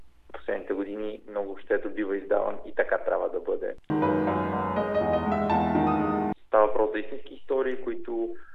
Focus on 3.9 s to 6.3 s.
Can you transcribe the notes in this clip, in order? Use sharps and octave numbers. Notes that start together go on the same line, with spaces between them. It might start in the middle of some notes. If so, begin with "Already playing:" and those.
Already playing: G#1 D#3 G#3
F#2 B4
F#2
G#1
G#3 D#5
D#5
E2
D#5
G#3
E5
E2 A5
D#3
D#6
G#3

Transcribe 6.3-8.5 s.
Става въпрос за истински истории, които